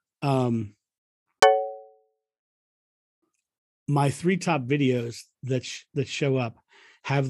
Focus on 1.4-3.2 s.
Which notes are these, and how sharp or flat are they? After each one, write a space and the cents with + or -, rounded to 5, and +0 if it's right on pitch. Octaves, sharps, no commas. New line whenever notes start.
A4 -10 C#5 +0 F#5 +25